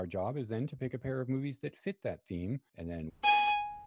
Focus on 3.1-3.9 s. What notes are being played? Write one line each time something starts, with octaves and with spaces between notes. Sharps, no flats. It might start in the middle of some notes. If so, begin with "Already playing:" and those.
G#5